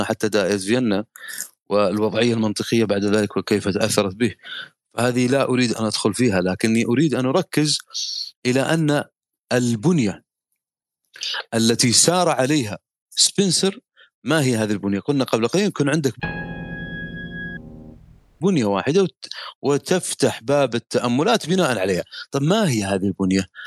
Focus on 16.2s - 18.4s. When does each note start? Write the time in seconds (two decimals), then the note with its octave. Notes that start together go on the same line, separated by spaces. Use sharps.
16.23 E1 A1 D#2 D#3 F3 C4 G#5 G#6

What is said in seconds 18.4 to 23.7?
بنية واحدة وتفتح باب التأملات بناء عليها، طب ما هي هذه البنية؟